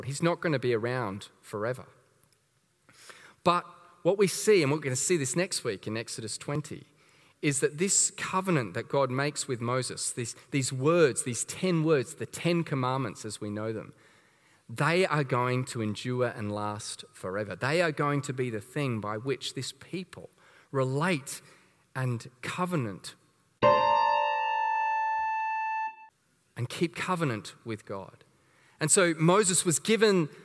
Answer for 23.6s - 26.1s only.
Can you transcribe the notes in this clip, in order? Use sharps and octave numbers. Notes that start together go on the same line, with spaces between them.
C5 D5 A5 A#5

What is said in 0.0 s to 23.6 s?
He's not going to be around forever. But what we see, and we're going to see this next week in Exodus 20, is that this covenant that God makes with Moses, these, these words, these 10 words, the 10 commandments as we know them, they are going to endure and last forever. They are going to be the thing by which this people relate and covenant